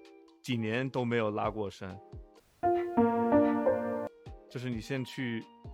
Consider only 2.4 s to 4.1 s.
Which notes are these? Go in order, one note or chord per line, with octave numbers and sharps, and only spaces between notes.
F4
A#3
D4
C5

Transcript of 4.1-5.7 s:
就是你先去